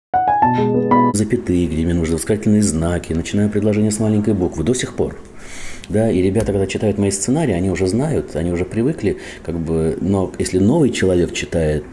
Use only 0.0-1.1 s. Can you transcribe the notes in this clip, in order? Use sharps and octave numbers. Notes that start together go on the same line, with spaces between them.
F#5
G#5
B2 A5
G#3
B3
B2 B5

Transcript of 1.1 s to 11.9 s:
запятые, где мне нужны восклицательные знаки, начинаю предложение с маленькой буквы до сих пор. Да, и ребята, когда читают мои сценарии, они уже знают, они уже привыкли, как бы, но если новый человек читает,